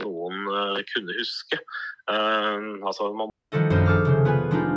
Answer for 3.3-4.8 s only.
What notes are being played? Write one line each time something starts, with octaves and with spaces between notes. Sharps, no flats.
D#3 F3 G3 F#4 A4 D#5
A#1 F#2 C5 D#5
G#4 A4 D6 F6
F1 C#3 C5
B3 F4 B4 G#5
F3 G3 G#3 D4 D#4 F4